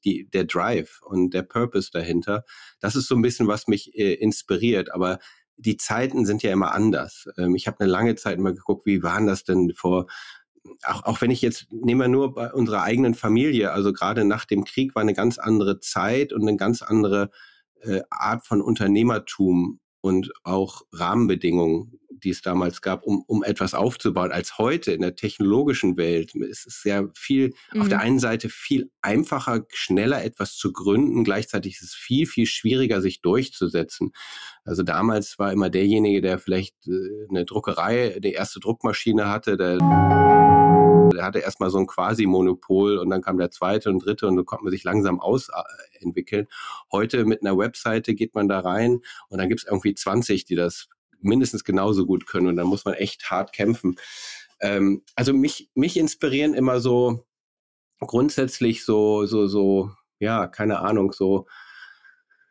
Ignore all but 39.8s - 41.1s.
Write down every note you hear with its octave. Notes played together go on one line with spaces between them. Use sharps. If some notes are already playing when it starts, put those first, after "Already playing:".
Already playing: E3 C#4
G2 F#5
G#3 F#5
G#3 F#5
G#2
F3